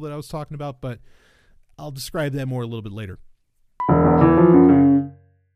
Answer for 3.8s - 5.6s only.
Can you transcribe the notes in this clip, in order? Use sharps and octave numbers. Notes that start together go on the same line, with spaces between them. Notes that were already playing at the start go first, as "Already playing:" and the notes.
Already playing: B5
E1
E2
E3
F3
F#2
C#3